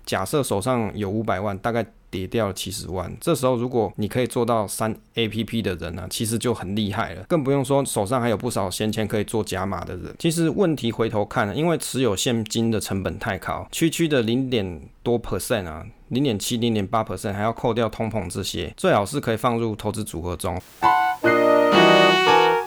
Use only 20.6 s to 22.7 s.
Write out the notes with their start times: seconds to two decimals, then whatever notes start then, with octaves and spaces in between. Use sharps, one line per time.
20.83 F#5 A5 B5 C6
21.24 A#2 D4 A#4 D#5 F#6 C7
21.72 E3 F3 G3 F#4
22.27 E3 A#4 G#5 A5 D6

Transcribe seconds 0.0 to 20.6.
假设手上有五百万，大概跌掉了七十万，这时候如果你可以做到三 APP 的人呢、其实就很厉害了。更不用说手上还有不少闲钱可以做加码的人。其实问题回头看，因为持有现金的成本太高，区区的零点多 percent 啊。零点七、零点八 percent，还要扣掉通膨这些，最好是可以放入投资组合中。